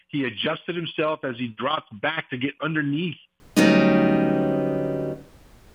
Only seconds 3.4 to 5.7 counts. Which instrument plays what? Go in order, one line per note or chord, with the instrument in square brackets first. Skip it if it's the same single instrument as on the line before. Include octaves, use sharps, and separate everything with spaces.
[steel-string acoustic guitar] D2 F#3 G3 B3 C#4 D#4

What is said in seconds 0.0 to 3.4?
He adjusted himself as he dropped back to get underneath